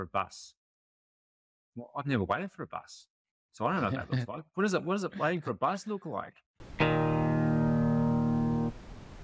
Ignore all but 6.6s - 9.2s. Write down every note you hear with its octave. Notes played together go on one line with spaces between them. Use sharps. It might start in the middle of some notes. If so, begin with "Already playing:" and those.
D#2 A#2 D#3